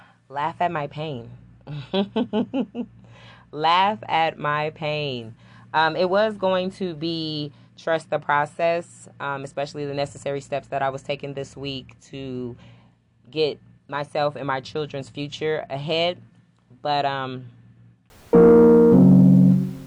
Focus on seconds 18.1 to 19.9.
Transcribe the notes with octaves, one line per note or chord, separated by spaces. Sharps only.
F3 A#3 D#4 A#4
C#3 F#3 C4